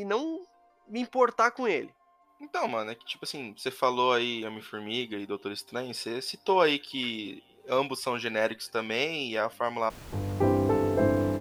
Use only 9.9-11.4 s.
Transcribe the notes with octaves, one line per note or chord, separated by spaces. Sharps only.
G1
G2 E3 C4 E4 G4
G1 A4
G2 E3 C4 E4 C5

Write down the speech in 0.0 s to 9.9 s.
não me importar com ele. Então, mano, é que tipo assim, você falou aí Homem-Formiga e Doutor Estranho, você citou aí que ambos são genéricos também, e a Fórmula